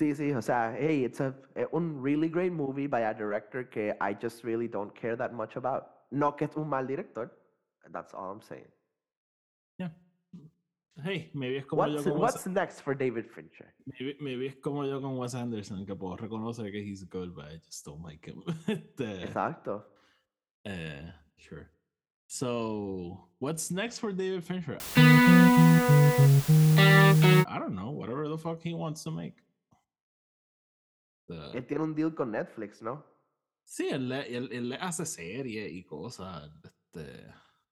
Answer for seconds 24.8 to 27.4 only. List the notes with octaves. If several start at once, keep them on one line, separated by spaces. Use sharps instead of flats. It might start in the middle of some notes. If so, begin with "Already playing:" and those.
D#3 B3
F3
E3
D3
C#3
D#3
G3
F#3